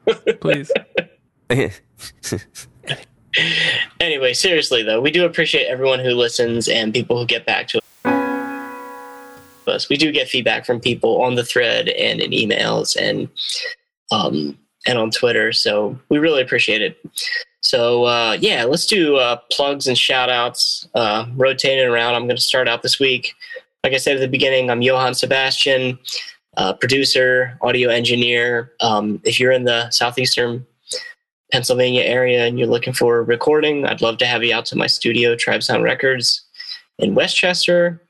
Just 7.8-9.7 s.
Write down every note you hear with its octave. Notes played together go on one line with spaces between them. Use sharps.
B3 C#4 G#5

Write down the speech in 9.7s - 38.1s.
us. We do get feedback from people on the thread and in emails and um and on Twitter, so we really appreciate it. So uh, yeah, let's do uh, plugs and shout outs. Uh, rotating around, I'm going to start out this week. Like I said at the beginning, I'm Johann Sebastian, uh, producer, audio engineer. Um, if you're in the southeastern Pennsylvania area and you're looking for a recording, I'd love to have you out to my studio, Tribe Sound Records, in West Chester.